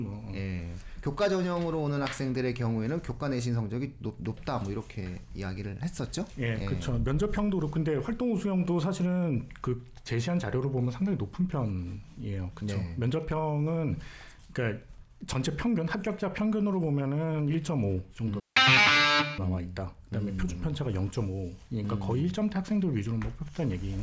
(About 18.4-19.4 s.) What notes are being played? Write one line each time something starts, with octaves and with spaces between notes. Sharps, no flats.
C4
C3
G#3
D3